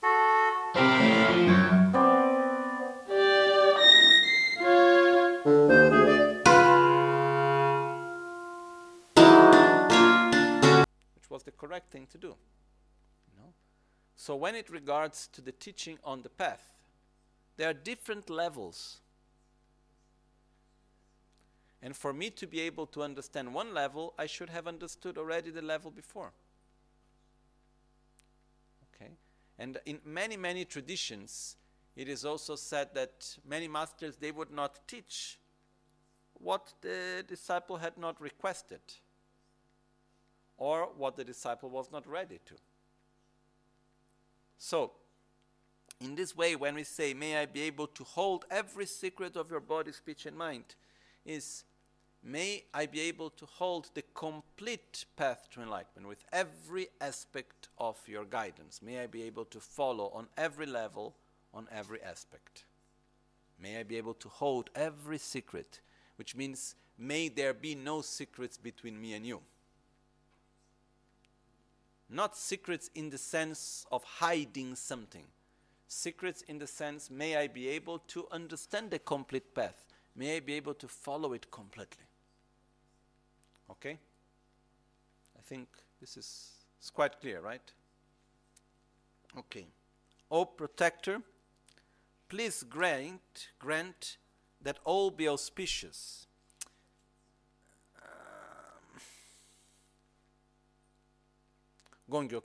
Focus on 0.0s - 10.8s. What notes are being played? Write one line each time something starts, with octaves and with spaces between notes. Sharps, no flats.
F#4 A4
C4 G4 A#4 F5 B5
A3 C#4
F3
F#2 C#5 G5
B3 C4 D5
G4 D5
A#6
C7
F4 C#5
D3
D#2 C5
D2 G#4
D5
C#3 F4 B4
E3 F#3 G#3 D#4
D4
A#3 F4 C#5
D4
D3 C#4 F#4 D6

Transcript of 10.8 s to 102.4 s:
which was the correct thing to do. So when it regards to the teaching on the path, there are different levels. And for me to be able to understand one level, I should have understood already the level before. Okay? And in many, many traditions, it is also said that many masters they would not teach what the disciple had not requested or what the disciple was not ready to. So, in this way, when we say, May I be able to hold every secret of your body, speech, and mind, is may I be able to hold the complete path to enlightenment with every aspect of your guidance. May I be able to follow on every level, on every aspect. May I be able to hold every secret which means may there be no secrets between me and you. Not secrets in the sense of hiding something. Secrets in the sense, may I be able to understand the complete path. May I be able to follow it completely. Okay? I think this is it's quite clear, right? Okay. O protector, please grant, grant that all be auspicious. Gongyo